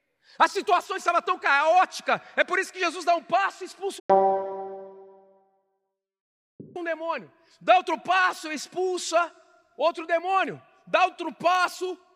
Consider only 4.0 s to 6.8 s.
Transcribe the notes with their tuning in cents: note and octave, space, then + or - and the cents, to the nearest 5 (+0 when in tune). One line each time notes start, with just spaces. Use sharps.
G3 -25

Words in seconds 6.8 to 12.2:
um demônio, dá outro passo e expulsa outro demônio, dá outro passo,